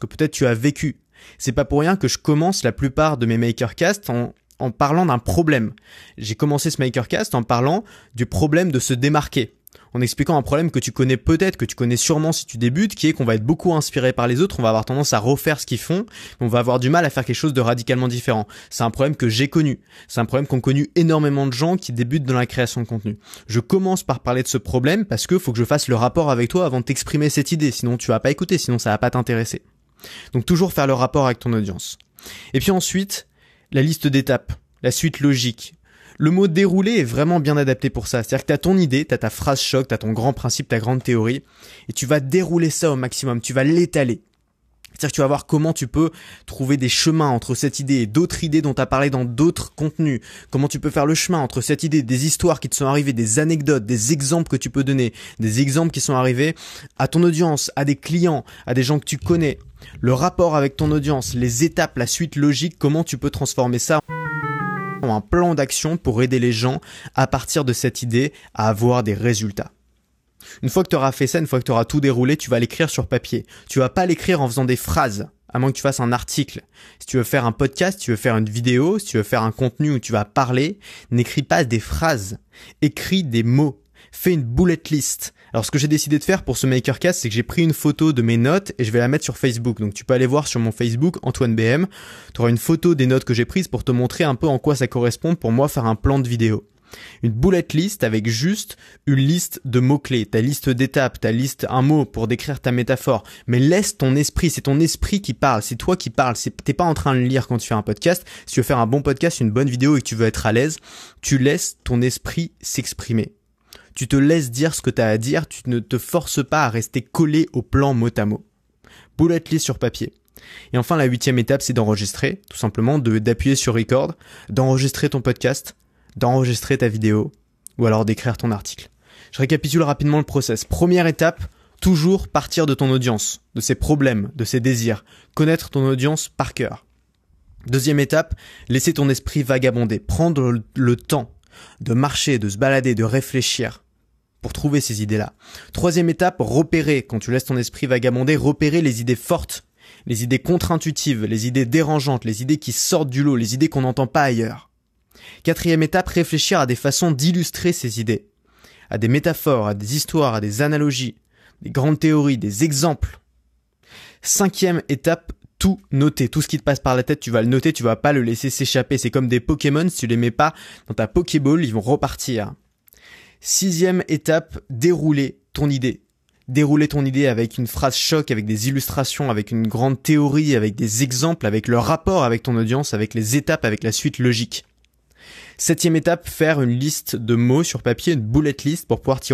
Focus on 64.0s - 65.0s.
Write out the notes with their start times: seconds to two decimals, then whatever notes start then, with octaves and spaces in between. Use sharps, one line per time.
64.09 D#3 B4
64.26 D3 A#4
64.43 C#3 A4
64.60 F#3 G#4
64.77 G4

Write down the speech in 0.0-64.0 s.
que peut-être tu as vécues. C'est pas pour rien que je commence la plupart de mes makercasts en, en parlant d'un problème. J'ai commencé ce makercast en parlant du problème de se démarquer en expliquant un problème que tu connais peut-être, que tu connais sûrement si tu débutes, qui est qu'on va être beaucoup inspiré par les autres, on va avoir tendance à refaire ce qu'ils font, on va avoir du mal à faire quelque chose de radicalement différent. C'est un problème que j'ai connu. C'est un problème qu'ont connu énormément de gens qui débutent dans la création de contenu. Je commence par parler de ce problème parce que faut que je fasse le rapport avec toi avant de t'exprimer cette idée, sinon tu vas pas écouter, sinon ça va pas t'intéresser. Donc toujours faire le rapport avec ton audience. Et puis ensuite, la liste d'étapes, la suite logique. Le mot dérouler est vraiment bien adapté pour ça. C'est-à-dire que t'as ton idée, t'as ta phrase choc, t'as ton grand principe, ta grande théorie, et tu vas dérouler ça au maximum, tu vas l'étaler. C'est-à-dire que tu vas voir comment tu peux trouver des chemins entre cette idée et d'autres idées dont tu as parlé dans d'autres contenus. Comment tu peux faire le chemin entre cette idée, des histoires qui te sont arrivées, des anecdotes, des exemples que tu peux donner, des exemples qui sont arrivés à ton audience, à des clients, à des gens que tu connais le rapport avec ton audience, les étapes, la suite logique, comment tu peux transformer ça